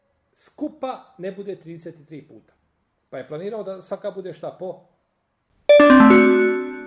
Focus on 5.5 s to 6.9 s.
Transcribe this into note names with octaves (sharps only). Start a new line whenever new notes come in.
D5
D4
C4
A3
F#4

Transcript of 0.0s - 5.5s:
skupa ne bude 33 puta. Pa je planirao da svaka bude šta po